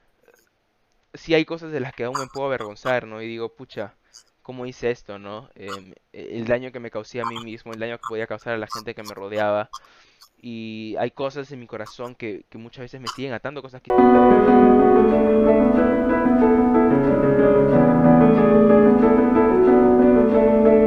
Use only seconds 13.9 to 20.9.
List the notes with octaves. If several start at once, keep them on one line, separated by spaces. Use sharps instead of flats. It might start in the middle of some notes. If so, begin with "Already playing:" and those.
Already playing: F#4 B4 D5
B3
F#4 B4 D5
G#3
B3 F#4
G#3
B3 F#4
A3
D4 A4 E5
A3
D4 A4 E5
B3
E4 B4 E5
B3
E4 B4 E5
B3
E4 A4
B3
E4 A4
C#3
G#3 D4
C#3
G#3 D4
C#3
E3 B3 D4
C#3
E3 B3 D4
A3
D4 G#4 D5
A3
D4 G#4 D5
B3
E4 A4
B3
E4 A4
F#3
B3 D4
F#3
B3 D4
A3
D4 A4 E5
A3
D4 A4 E5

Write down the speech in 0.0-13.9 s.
si hay cosas de las que aún me puedo avergonzar, ¿no? Y digo, pucha, ¿cómo hice esto, no? Em, el daño que me causé a mí mismo, el daño que podía causar a la gente que me rodeaba. Y hay cosas en mi corazón que, que muchas veces me siguen atando, cosas que